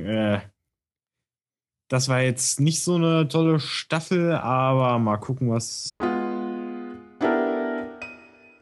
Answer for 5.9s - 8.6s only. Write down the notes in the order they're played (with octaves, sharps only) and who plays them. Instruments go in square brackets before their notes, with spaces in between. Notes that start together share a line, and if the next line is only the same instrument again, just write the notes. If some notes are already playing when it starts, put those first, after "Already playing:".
[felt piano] G#3 B3 F4
B3 D4 E4 G4 A4 A#4
D#7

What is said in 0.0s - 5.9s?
Äh, das war jetzt nicht so eine tolle Staffel, aber mal gucken, was.